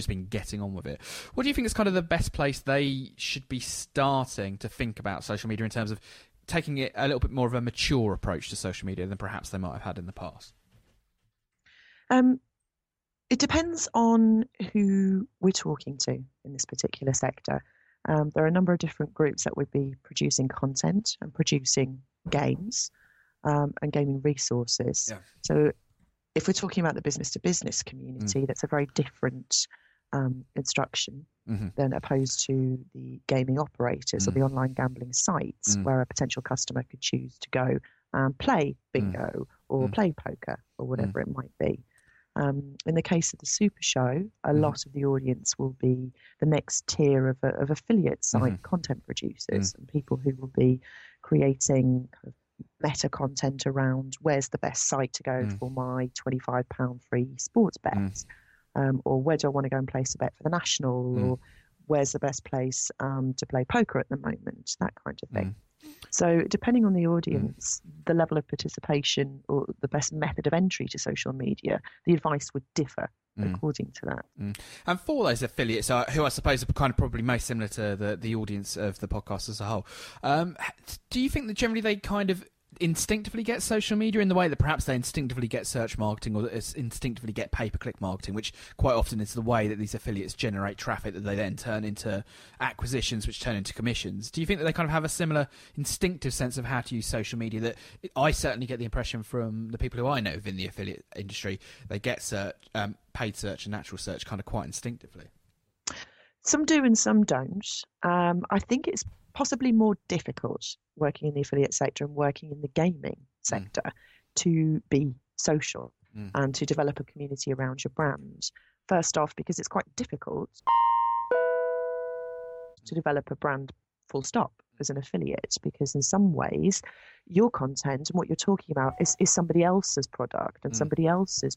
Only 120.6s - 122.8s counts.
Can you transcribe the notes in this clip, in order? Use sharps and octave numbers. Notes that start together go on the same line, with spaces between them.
A#5 C6
B4 E5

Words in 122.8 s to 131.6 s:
to develop a brand full stop as an affiliate, because in some ways, your content and what you're talking about is, is somebody else's product and Mm. somebody else's